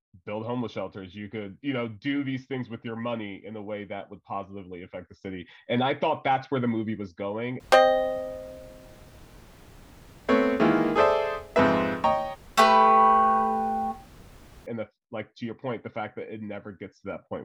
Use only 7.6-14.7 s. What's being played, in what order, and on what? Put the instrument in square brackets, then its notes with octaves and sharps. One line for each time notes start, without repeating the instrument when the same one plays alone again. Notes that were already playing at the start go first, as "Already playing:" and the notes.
[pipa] C4 D#5
[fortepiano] A3 B3 C4 C#5
D#3 E3 G#3 A#3 E4 F4
G#4 A4 C5 D5 E5
F2 G#2 F3 C4 B4 E5
C#5 D#5 G5 A#5 C#6
[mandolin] A3 G4 B4 B5